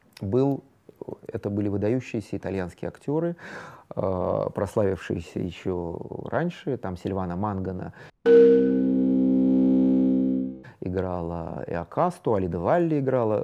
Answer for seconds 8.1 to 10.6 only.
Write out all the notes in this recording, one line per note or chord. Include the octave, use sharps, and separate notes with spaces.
C2 A#4